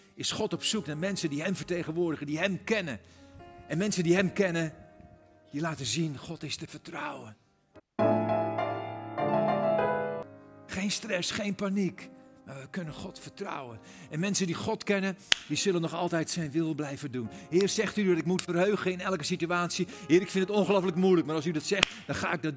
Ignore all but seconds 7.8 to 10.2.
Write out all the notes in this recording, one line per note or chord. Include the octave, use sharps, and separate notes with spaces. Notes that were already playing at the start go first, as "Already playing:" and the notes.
A2 F3 A3 D4 E5 G#5
E5 G#5
D5 F5
D3 F3 G#3 D5 F5
A5
E5 G#5
D5 F5
E5 G#5
G#4 B4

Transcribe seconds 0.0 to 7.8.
Is God op zoek naar mensen die hem vertegenwoordigen, die hem kennen. En mensen die hem kennen, die laten zien, God is te vertrouwen.